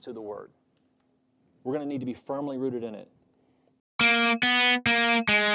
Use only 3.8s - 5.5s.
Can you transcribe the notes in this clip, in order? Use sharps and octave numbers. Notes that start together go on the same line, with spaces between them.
A#3
B3
A#3
G#3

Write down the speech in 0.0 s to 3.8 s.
to the Word. We're going to need to be firmly rooted in it.